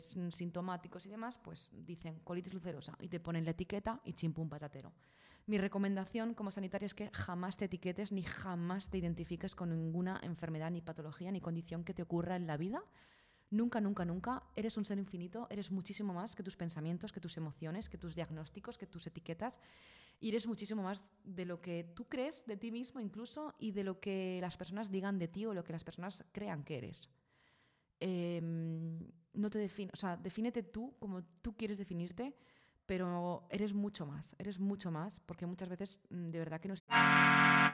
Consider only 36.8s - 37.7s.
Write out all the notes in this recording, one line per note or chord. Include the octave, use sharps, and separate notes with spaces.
D3 F#3 A#3 C#4 A#5